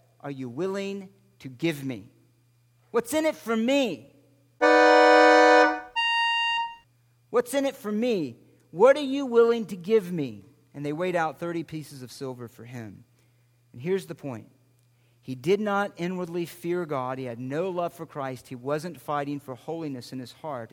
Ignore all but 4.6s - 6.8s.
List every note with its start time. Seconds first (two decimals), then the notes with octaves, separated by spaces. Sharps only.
4.62 D#4 B4 D5 F#5
5.96 A#5